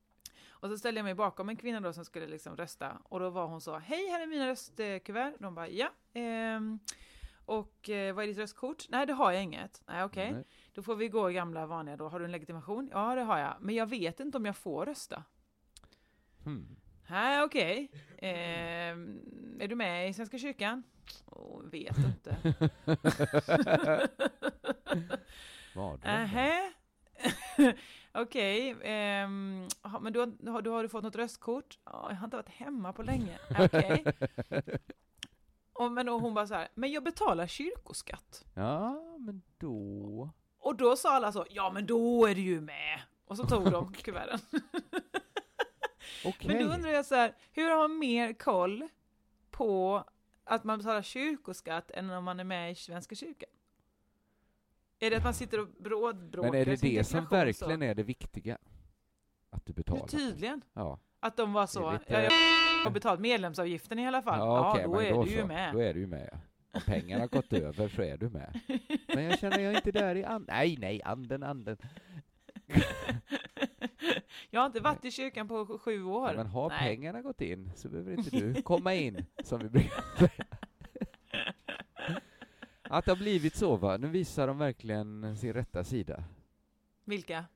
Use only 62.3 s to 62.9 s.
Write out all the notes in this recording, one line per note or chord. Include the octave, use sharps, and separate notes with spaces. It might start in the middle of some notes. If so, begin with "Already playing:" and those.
Already playing: E4